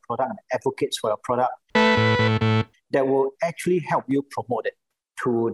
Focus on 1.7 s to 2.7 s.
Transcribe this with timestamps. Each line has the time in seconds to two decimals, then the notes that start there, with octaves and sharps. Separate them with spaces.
1.75 A3 B4
1.97 A2
2.19 A2
2.41 A2